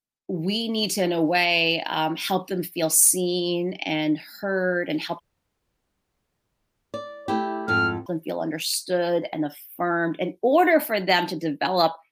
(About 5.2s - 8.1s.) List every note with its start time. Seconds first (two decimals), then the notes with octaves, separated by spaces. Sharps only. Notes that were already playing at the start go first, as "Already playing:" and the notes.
6.94 D5
7.28 A3 E4 G4
7.68 F2 G#2 A4 F6